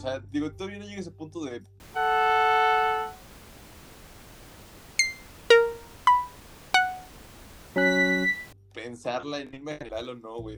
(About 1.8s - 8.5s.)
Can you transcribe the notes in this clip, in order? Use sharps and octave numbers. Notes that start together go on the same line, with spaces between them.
A4 F#5
C7
A#4
B5
F#5
F#3 C#4 F#6 B6